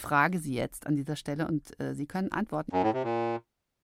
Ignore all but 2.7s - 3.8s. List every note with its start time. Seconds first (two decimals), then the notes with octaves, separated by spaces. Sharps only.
2.72 F#2
2.83 A2
2.93 C3
3.04 A#2